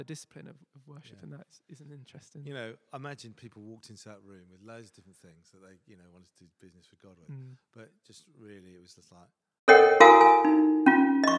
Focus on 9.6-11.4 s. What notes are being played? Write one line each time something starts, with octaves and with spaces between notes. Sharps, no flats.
A4 A#4 C#5 D#5 F#5 G5
E4 F#4 A#4 F5 G#5 D#6
G#5
D#4
C#4 F4
D#5 C#6